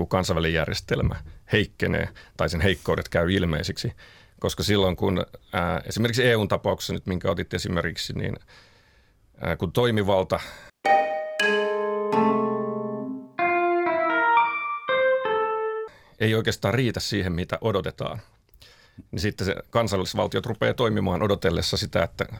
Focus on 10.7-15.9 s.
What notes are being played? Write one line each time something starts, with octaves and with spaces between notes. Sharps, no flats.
D#5 G5
G#3 A4 G#6 D#7 F#7
C3 A3 A5
F4
E4
A#4
D6
C5
A4